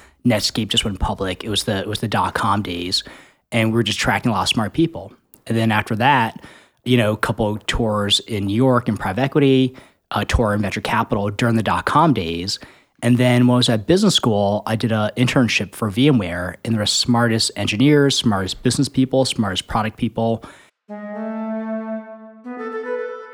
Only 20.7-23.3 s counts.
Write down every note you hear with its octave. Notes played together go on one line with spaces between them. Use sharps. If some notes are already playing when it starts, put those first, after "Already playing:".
G#3
A3
B3
A4
A4
B4
A4